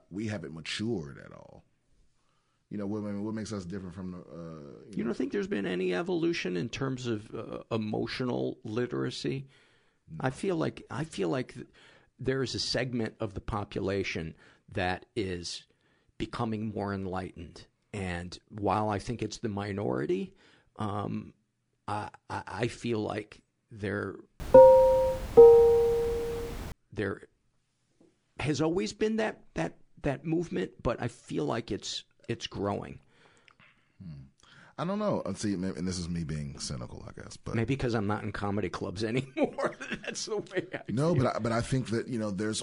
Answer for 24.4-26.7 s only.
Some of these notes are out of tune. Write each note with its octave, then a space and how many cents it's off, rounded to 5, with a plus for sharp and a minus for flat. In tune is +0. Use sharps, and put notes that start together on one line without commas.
C5 +0 A#5 +15
A#4 +0 G5 +0 A#5 +15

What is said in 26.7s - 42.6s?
there has always been that that that movement, but I feel like it's it's growing. I don't know. And see, and this is me being cynical, I guess, but Maybe because I'm not in comedy clubs anymore. That's the way I no, feel. but I, but I think that you know, there's